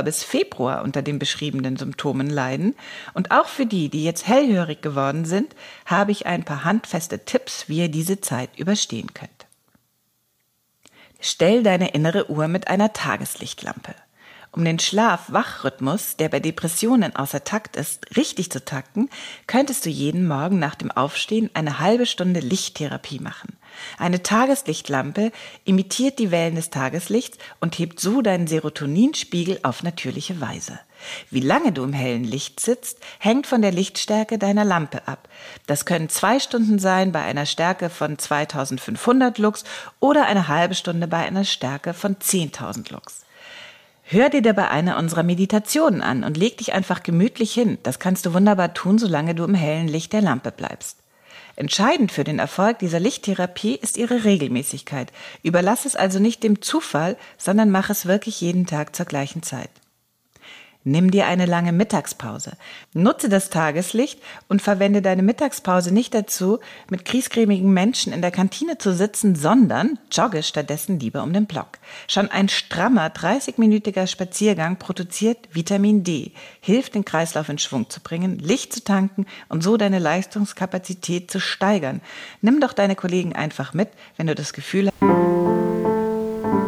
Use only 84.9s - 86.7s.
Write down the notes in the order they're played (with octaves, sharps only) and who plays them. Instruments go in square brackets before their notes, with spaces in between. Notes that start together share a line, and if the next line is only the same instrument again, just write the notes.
[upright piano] G3
F3
A3
A3
A3
G3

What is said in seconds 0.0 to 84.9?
bis Februar unter den beschriebenen Symptomen leiden, und auch für die, die jetzt hellhörig geworden sind, habe ich ein paar handfeste Tipps, wie ihr diese Zeit überstehen könnt. Stell deine innere Uhr mit einer Tageslichtlampe. Um den Schlaf-Wach-Rhythmus, der bei Depressionen außer Takt ist, richtig zu takten, könntest du jeden Morgen nach dem Aufstehen eine halbe Stunde Lichttherapie machen. Eine Tageslichtlampe imitiert die Wellen des Tageslichts und hebt so deinen Serotoninspiegel auf natürliche Weise. Wie lange du im hellen Licht sitzt, hängt von der Lichtstärke deiner Lampe ab. Das können zwei Stunden sein bei einer Stärke von 2500 Lux oder eine halbe Stunde bei einer Stärke von 10.000 Lux. Hör dir dabei eine unserer Meditationen an und leg dich einfach gemütlich hin. Das kannst du wunderbar tun, solange du im hellen Licht der Lampe bleibst. Entscheidend für den Erfolg dieser Lichttherapie ist ihre Regelmäßigkeit. Überlass es also nicht dem Zufall, sondern mach es wirklich jeden Tag zur gleichen Zeit. Nimm dir eine lange Mittagspause. Nutze das Tageslicht und verwende deine Mittagspause nicht dazu, mit kriesgrämigen Menschen in der Kantine zu sitzen, sondern jogge stattdessen lieber um den Block. Schon ein strammer 30-minütiger Spaziergang produziert Vitamin D, hilft den Kreislauf in Schwung zu bringen, Licht zu tanken und so deine Leistungskapazität zu steigern. Nimm doch deine Kollegen einfach mit, wenn du das Gefühl